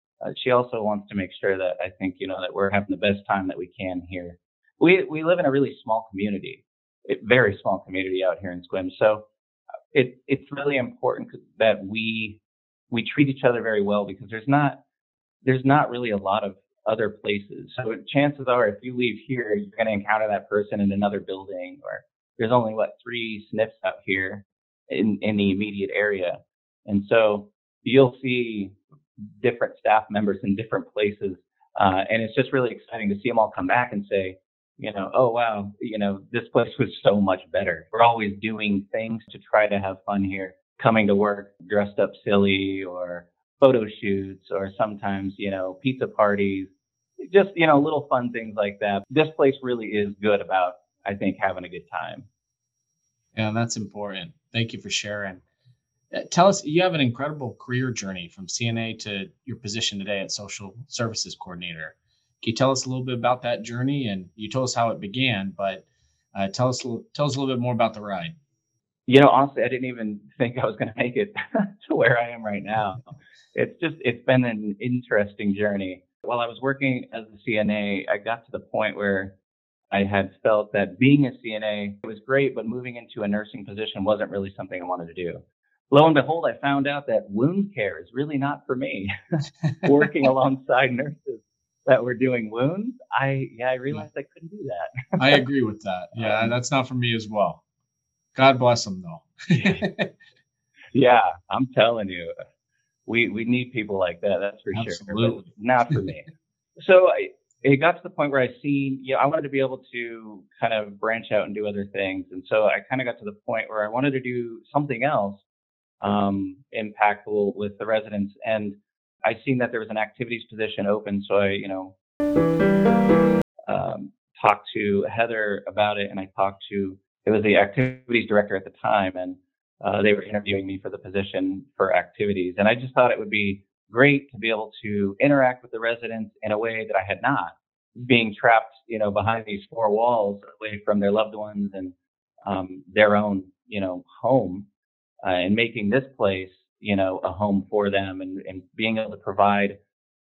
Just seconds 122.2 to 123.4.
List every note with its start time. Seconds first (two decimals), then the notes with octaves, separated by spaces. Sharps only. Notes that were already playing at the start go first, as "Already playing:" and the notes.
Already playing: D4
122.36 E3
122.60 G3
122.85 A#3
123.09 E3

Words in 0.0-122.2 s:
Uh, she also wants to make sure that I think, you know, that we're having the best time that we can here. We, we live in a really small community, very small community out here in Sequim. So it, it's really important that we we treat each other very well because there's not there's not really a lot of other places. So chances are, if you leave here, you're going to encounter that person in another building, or there's only what three SNFs out here in in the immediate area, and so you'll see different staff members in different places, uh, and it's just really exciting to see them all come back and say, you know, oh wow, you know, this place was so much better. We're always doing things to try to have fun here coming to work dressed up silly or photo shoots or sometimes, you know, pizza parties. just, you know, little fun things like that. This place really is good about, I think, having a good time. Yeah, that's important. Thank you for sharing. Uh, tell us, you have an incredible career journey from CNA to your position today at Social Services Coordinator. Can you tell us a little bit about that journey? And you told us how it began, but uh, tell us tell us a little bit more about the ride. You know, honestly, I didn't even think I was going to make it to where I am right now. It's just it's been an interesting journey. While I was working as a CNA, I got to the point where I had felt that being a CNA was great, but moving into a nursing position wasn't really something I wanted to do. Lo and behold, I found out that wound care is really not for me. Working alongside nurses that were doing wounds, I yeah, I realized I couldn't do that. I agree with that. Yeah, um, that's not for me as well. God bless them though. yeah, I'm telling you, we we need people like that. That's for Absolutely. sure. not for me. so I, it got to the point where I seen, you know, I wanted to be able to kind of branch out and do other things, and so I kind of got to the point where I wanted to do something else um, impactful with the residents. And I seen that there was an activities position open, so I, you know,